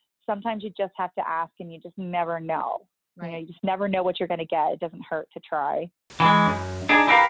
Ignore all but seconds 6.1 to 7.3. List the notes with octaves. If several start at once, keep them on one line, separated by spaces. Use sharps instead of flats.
E3 G#3
F#2
D4 D#4 G#4
E4 G4 A#4 B4 F5